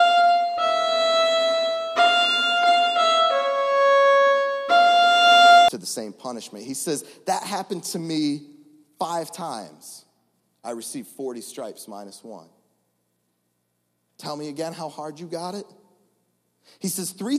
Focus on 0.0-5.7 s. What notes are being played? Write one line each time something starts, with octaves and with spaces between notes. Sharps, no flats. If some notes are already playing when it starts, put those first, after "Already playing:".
Already playing: F5
E5
F5
F5
E5
C#5
F5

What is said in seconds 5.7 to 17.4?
to the same punishment. He says, That happened to me five times. I received 40 stripes minus one. Tell me again how hard you got it? He says, Three